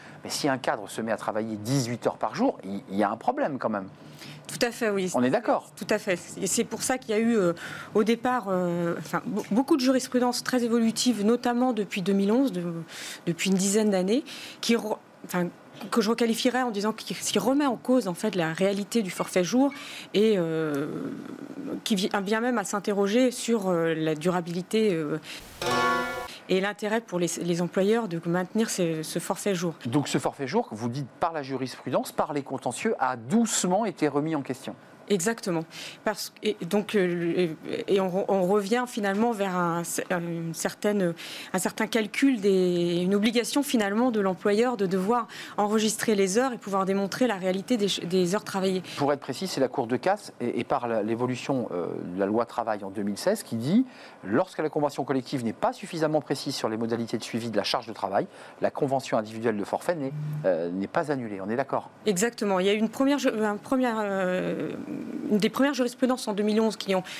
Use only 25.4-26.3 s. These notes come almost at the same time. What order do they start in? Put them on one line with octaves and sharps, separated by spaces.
F3 B3 F#4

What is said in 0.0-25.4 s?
mais si un cadre se met à travailler 18 heures par jour, il y a un problème quand même. Tout à fait, oui. On est d'accord Tout à fait. Et c'est pour ça qu'il y a eu euh, au départ euh, enfin, beaucoup de jurisprudence très évolutive, notamment depuis 2011, de- depuis une dizaine d'années, qui enfin, que je requalifierais en disant qui, qui remet en cause en fait la réalité du forfait jour et euh, qui vient même à s'interroger sur euh, la durabilité euh,